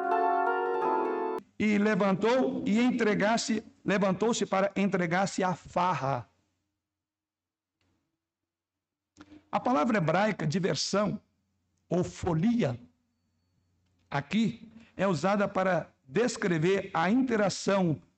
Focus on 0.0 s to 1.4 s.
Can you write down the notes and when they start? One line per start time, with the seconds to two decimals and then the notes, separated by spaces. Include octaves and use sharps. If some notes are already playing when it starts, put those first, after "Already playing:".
Already playing: G#3 C#4 F4 F#4
0.11 A4 A5
0.46 A#4 A#5
0.66 A#5
0.74 A5
0.81 A3 C4 E4 G#4 G#5
1.05 A4 A5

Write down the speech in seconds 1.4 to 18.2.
e levantou e entregasse, levantou-se para entregar-se à farra. A palavra hebraica diversão ou folia aqui é usada para descrever a interação